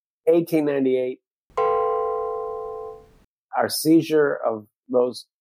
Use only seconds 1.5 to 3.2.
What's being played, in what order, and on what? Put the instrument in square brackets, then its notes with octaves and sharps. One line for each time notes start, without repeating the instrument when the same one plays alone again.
[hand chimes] A4 B4 F5 G5 C6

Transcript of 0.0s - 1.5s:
1898,